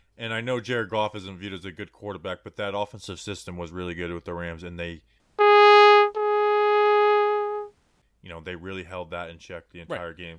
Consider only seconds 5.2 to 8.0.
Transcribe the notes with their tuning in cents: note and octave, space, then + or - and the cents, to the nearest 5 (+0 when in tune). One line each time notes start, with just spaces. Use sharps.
G#4 -5
G#4 +5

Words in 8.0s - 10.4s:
you know, they really held that in check the entire game.